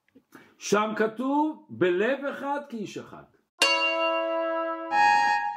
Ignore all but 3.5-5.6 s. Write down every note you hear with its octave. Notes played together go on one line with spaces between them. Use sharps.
E4 C#5
G#5 A#5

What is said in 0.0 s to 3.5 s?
שם כתוב בלב אחד כאיש אחד.